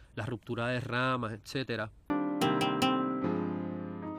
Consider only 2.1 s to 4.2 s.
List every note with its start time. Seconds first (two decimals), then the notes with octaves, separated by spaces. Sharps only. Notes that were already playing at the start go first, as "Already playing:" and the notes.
Already playing: D#3 G3 C4 D4 F4
2.41 C3 D#3 G3 A#3 C4
2.61 C4
2.82 C4
3.21 G2 F3 G#3
4.02 D#4